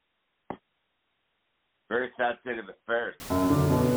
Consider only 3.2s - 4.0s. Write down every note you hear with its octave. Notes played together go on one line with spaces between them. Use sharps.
F#2
D3
B2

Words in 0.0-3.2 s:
Very sad state of affairs.